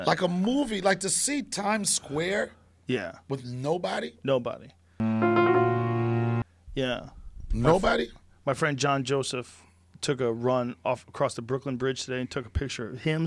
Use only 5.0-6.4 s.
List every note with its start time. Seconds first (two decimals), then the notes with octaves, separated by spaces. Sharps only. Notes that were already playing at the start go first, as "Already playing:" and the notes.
Already playing: A2
5.22 F4
5.36 F4
5.46 F#4
5.51 A#2 F4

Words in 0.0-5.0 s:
Like a movie. Like to see Times Square yeah, with nobody, nobody.